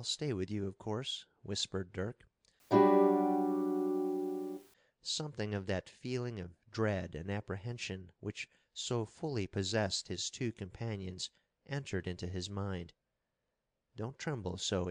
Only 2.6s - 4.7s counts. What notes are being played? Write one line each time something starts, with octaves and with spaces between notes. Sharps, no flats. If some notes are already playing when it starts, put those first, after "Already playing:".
F#3 G3 D4 F#4 G4